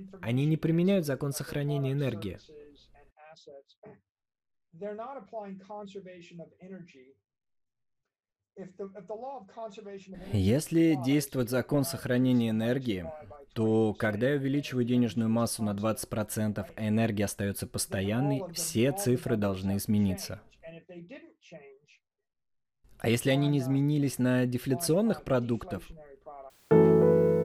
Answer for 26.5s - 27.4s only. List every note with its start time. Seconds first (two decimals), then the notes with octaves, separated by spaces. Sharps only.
26.71 F#2 E3 A3 A4
27.01 B4